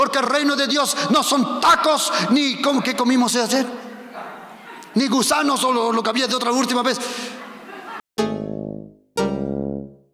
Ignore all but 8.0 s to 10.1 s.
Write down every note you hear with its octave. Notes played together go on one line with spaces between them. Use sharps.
G#1 A3 G#4
C#2 G3 A#4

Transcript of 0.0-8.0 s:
Porque el reino de Dios no son tacos ni como que comimos ayer. Ni gusanos o lo, que había de otra última vez.